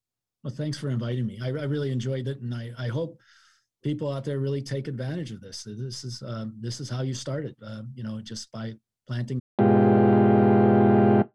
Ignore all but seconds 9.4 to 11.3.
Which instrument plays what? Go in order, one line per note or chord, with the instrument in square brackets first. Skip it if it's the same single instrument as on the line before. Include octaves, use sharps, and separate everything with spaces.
[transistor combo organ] G#2 B2 G#3 F4 G4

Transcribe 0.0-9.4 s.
Well, thanks for inviting me. I, I really enjoyed it, and I, I hope people out there really take advantage of this. This is um, this is how you started. Uh, you know, just by planting